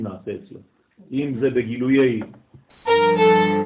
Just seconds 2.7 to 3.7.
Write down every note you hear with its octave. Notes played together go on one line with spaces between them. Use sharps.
G2 F3 A#4
A4